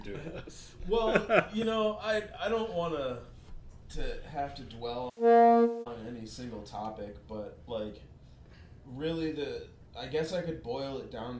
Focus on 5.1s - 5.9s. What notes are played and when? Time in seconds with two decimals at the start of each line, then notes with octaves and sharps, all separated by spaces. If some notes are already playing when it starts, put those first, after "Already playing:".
5.19 A#3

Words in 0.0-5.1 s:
do this. Well, you know, I I don't want to to have to dwell